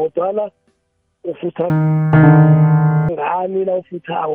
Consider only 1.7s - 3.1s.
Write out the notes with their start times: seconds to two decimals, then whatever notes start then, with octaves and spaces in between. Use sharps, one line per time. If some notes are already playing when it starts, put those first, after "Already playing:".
Already playing: D#3
2.13 D#3
2.23 D3